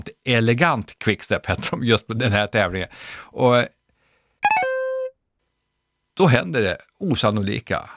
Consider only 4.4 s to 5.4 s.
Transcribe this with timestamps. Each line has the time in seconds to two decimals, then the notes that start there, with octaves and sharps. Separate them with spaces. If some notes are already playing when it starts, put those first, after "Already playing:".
4.45 G#5
4.51 A5
4.57 F#5
4.63 C5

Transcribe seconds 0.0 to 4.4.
till Elegant Quickstep, hette de just på den här tävlingen. Och